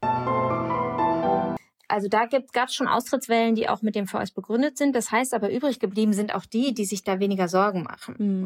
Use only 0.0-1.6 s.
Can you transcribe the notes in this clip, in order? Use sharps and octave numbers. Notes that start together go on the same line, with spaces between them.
B2 A5
A3 C4 C6
C6
E3 D6
B5
B3 C6
E3 A5
G3 B3 G5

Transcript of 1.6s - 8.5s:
Also da gab es schon Austrittswellen, die auch mit dem VS begründet sind. Das heißt aber, übrig geblieben sind auch die, die sich da weniger Sorgen machen. Mhm.